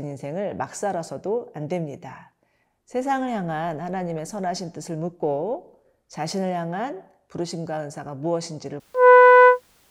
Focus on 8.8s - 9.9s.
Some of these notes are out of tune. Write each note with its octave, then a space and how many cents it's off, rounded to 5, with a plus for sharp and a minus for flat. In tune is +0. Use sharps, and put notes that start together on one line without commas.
B4 +15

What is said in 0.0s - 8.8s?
인생을 막 살아서도 안 됩니다. 세상을 향한 하나님의 선하신 뜻을 묻고 자신을 향한 부르심과 은사가 무엇인지를